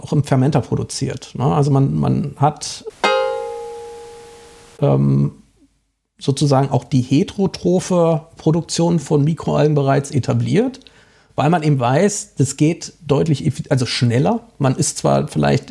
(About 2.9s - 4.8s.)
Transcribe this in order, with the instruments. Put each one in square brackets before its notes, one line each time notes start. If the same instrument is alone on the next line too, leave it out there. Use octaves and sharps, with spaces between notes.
[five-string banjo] G#4 A#4 C5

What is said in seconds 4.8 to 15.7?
ähm, sozusagen auch die heterotrophe Produktion von Mikroalgen bereits etabliert, weil man eben weiß, das geht deutlich also schneller. Man ist zwar vielleicht